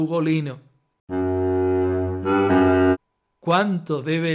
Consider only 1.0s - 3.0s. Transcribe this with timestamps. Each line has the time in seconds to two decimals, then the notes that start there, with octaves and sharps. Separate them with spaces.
1.10 F#2
2.24 G2
2.49 F#2